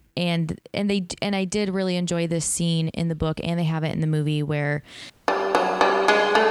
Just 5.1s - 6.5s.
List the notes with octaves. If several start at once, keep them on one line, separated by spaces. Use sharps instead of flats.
G3
F#3
G3
G#3
A3